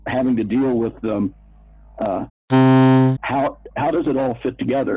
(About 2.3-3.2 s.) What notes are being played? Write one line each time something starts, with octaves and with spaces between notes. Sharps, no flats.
C3